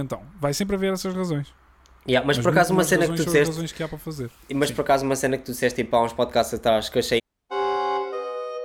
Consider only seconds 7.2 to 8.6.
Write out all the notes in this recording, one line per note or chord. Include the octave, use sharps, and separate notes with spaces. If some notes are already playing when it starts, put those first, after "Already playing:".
C#4 G4 C5 F#5
B4 D#5